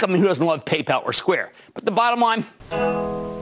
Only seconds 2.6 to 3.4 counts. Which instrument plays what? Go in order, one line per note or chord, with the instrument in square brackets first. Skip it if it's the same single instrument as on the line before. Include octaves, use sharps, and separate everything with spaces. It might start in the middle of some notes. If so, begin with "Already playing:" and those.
[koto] E3 G#3 B3